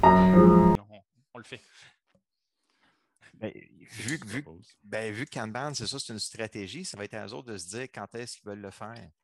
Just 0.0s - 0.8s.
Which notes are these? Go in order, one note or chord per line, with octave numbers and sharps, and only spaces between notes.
F#2 A#5
F3 G#3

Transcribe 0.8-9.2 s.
là. On, on le fait. Ben, vu, Je vu, ben, vu que Kanban, c'est ça, c'est une stratégie, ça va être à eux autres de se dire quand est-ce qu'ils veulent le faire.